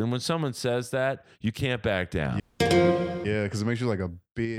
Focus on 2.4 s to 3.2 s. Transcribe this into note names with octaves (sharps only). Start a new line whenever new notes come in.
A#3
G#2
F3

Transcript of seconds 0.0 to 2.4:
And when someone says that, you can't back down.